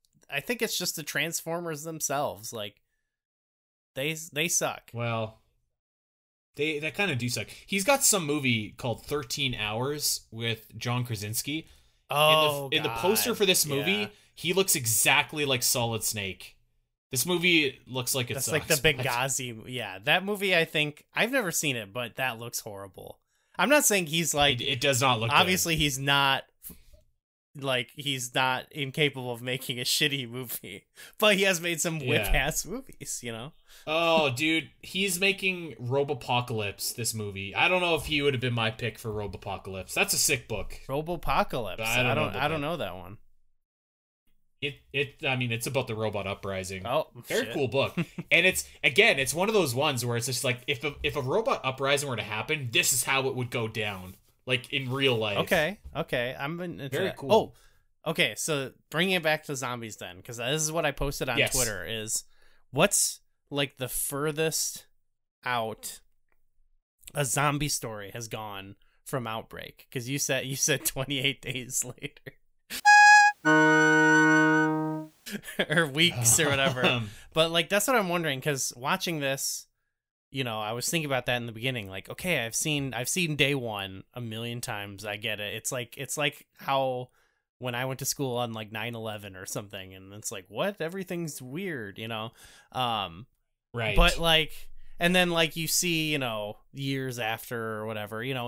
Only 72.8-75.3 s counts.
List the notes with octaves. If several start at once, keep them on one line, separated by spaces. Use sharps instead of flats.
G#5
D#3 D#4 F#6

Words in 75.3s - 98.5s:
or weeks or whatever. But like that's what I'm wondering because watching this, you know, I was thinking about that in the beginning. Like, okay, I've seen I've seen day one a million times. I get it. It's like it's like how when I went to school on like 9-11 or something, and it's like what everything's weird, you know. Um, right. but like, and then like you see, you know, years after or whatever, you know,